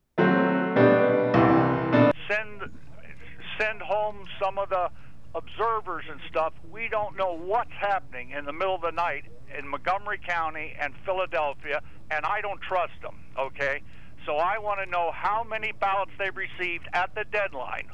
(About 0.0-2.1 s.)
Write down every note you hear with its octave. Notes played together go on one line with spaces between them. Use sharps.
F#3 A3 C4 F#4
B2 G3 B3 D4 G4
C2 C3 E3
B2 A3 D4 A4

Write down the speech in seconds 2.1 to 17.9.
send send home some of the observers and stuff, we don't know what's happening in the middle of the night in Montgomery County and Philadelphia, and I don't trust them. Okay, so I want to know how many ballots they received at the deadline.